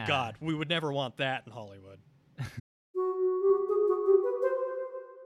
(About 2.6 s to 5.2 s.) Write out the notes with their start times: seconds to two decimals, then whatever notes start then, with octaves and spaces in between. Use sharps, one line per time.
2.96 F#4
3.41 G4
3.51 F#4
3.69 G#4
3.88 F#4
4.06 G4
4.24 B4
4.42 C5